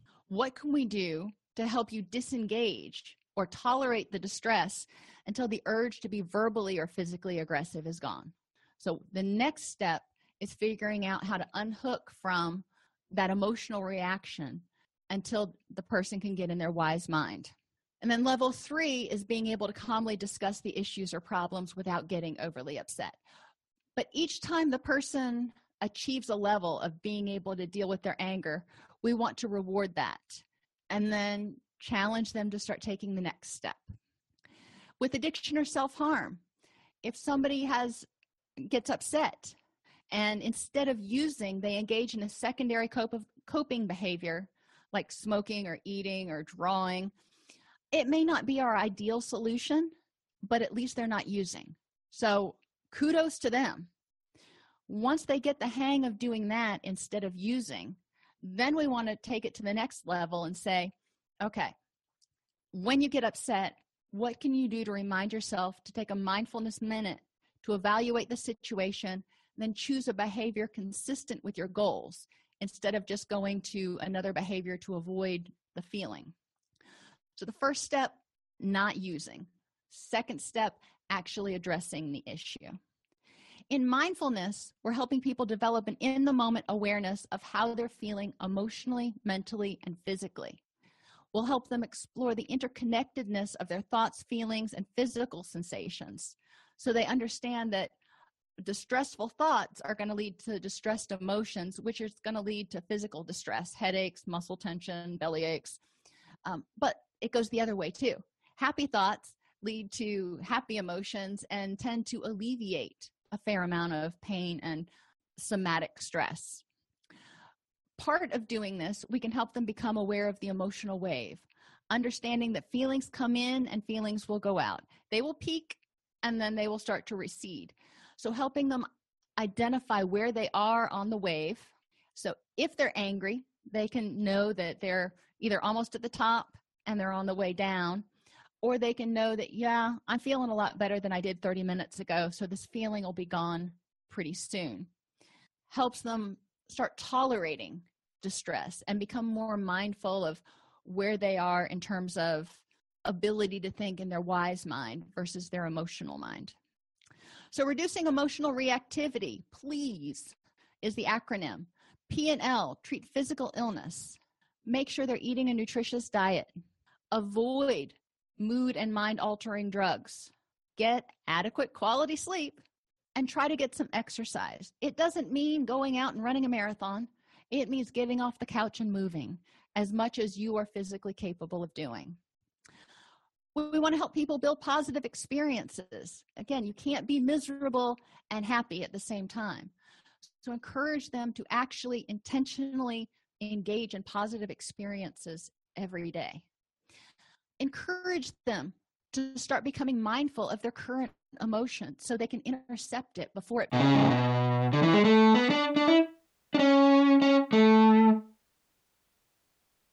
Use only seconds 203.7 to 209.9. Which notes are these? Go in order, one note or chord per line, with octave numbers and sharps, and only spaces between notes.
B2
C#3
G#2
A2
B2
D3
E3
G#3
A3
B3
D4
D4
E4
D4
C#4
C#4
A3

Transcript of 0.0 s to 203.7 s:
what can we do to help you disengage or tolerate the distress until the urge to be verbally or physically aggressive is gone? So the next step is figuring out how to unhook from that emotional reaction until the person can get in their wise mind. And then level three is being able to calmly discuss the issues or problems without getting overly upset. But each time the person achieves a level of being able to deal with their anger, we want to reward that and then challenge them to start taking the next step. With addiction or self-harm, if somebody has gets upset and instead of using, they engage in a secondary cope of, coping behavior like smoking or eating or drawing, it may not be our ideal solution, but at least they're not using. So kudos to them. Once they get the hang of doing that instead of using, then we want to take it to the next level and say, okay, when you get upset, what can you do to remind yourself to take a mindfulness minute to evaluate the situation, then choose a behavior consistent with your goals instead of just going to another behavior to avoid the feeling? So the first step, not using. Second step, actually addressing the issue. In mindfulness, we're helping people develop an in the moment awareness of how they're feeling emotionally, mentally, and physically. We'll help them explore the interconnectedness of their thoughts, feelings, and physical sensations so they understand that distressful thoughts are going to lead to distressed emotions, which is going to lead to physical distress, headaches, muscle tension, belly aches. Um, but it goes the other way too. Happy thoughts lead to happy emotions and tend to alleviate a fair amount of pain and somatic stress. Part of doing this, we can help them become aware of the emotional wave, understanding that feelings come in and feelings will go out. They will peak and then they will start to recede. So, helping them identify where they are on the wave. So, if they're angry, they can know that they're either almost at the top and they're on the way down or they can know that yeah i'm feeling a lot better than i did 30 minutes ago so this feeling will be gone pretty soon. Helps them start tolerating distress and become more mindful of where they are in terms of ability to think in their wise mind versus their emotional mind. So reducing emotional reactivity please is the acronym. P and l treat physical illness. Make sure they're eating a nutritious diet. Avoid mood and mind altering drugs, get adequate quality sleep, and try to get some exercise. It doesn't mean going out and running a marathon, it means getting off the couch and moving as much as you are physically capable of doing. we want to help people build positive experiences. Again you can't be miserable and happy at the same time. So encourage them to actually intentionally engage in positive experiences every day encourage them to start becoming mindful of their current emotion so they can intercept it before it